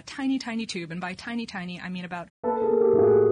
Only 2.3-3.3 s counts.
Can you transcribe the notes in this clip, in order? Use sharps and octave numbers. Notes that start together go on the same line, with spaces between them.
A#3 A4 B4
G#4 A#4
A#3
G4 A4
A2
F#4 G#4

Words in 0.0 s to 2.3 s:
tiny tiny tube, and by tiny tiny I mean about